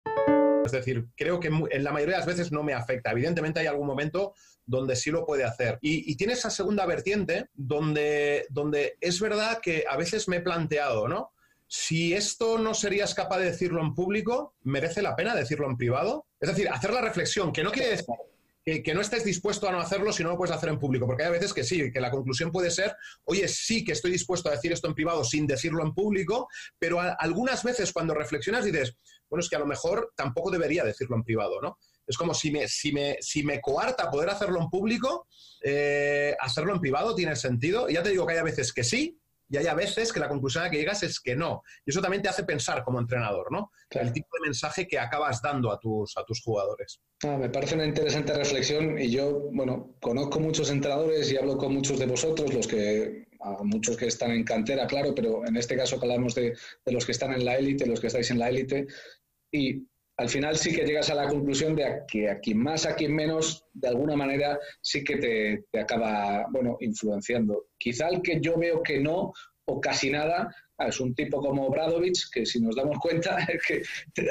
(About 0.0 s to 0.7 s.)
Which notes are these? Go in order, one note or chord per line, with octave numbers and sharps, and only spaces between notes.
A4
C#5
D4